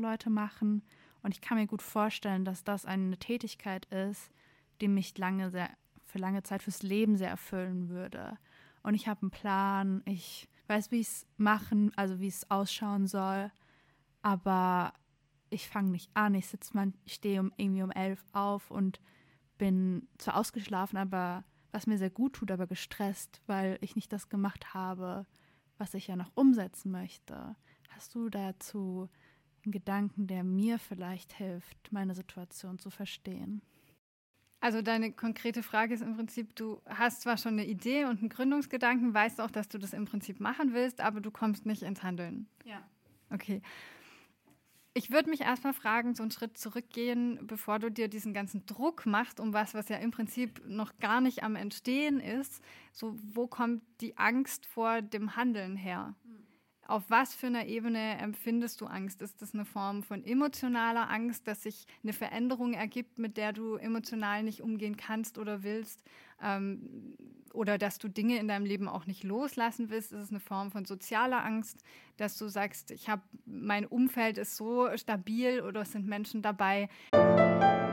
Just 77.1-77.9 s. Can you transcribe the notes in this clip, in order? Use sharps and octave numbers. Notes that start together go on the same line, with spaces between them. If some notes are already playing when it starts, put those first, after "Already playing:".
A2 F3 D5
E5
G5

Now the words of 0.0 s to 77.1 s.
Leute machen. Und ich kann mir gut vorstellen, dass das eine Tätigkeit ist, die mich lange sehr, für lange Zeit fürs Leben sehr erfüllen würde. Und ich habe einen Plan, ich weiß, wie ich es machen, also wie es ausschauen soll. Aber ich fange nicht an, ich sitze mal, ich stehe um, irgendwie um elf auf und bin zwar ausgeschlafen, aber was mir sehr gut tut, aber gestresst, weil ich nicht das gemacht habe, was ich ja noch umsetzen möchte. Hast du dazu einen Gedanken, der mir vielleicht hilft, meine Situation zu verstehen? Also deine konkrete Frage ist im Prinzip, du hast zwar schon eine Idee und einen Gründungsgedanken, weißt auch, dass du das im Prinzip machen willst, aber du kommst nicht ins Handeln. Ja. Okay. Ich würde mich erstmal fragen, so einen Schritt zurückgehen, bevor du dir diesen ganzen Druck machst, um was, was ja im Prinzip noch gar nicht am Entstehen ist. So, wo kommt die Angst vor dem Handeln her? Auf was für einer Ebene empfindest du Angst? Ist das eine Form von emotionaler Angst, dass sich eine Veränderung ergibt, mit der du emotional nicht umgehen kannst oder willst? Ähm, oder dass du Dinge in deinem Leben auch nicht loslassen willst? Ist es eine Form von sozialer Angst, dass du sagst, ich habe mein Umfeld ist so stabil oder es sind Menschen dabei,